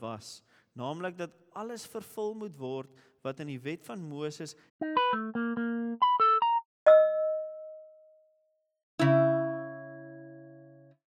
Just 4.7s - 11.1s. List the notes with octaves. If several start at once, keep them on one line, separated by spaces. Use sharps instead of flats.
D#4
B4
A3
A#3
A#3
B5
A4
A#5
D#5 E6
C#3 E4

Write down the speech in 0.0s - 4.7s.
was, naamlik dat alles vervul moet word wat in die wet van Moses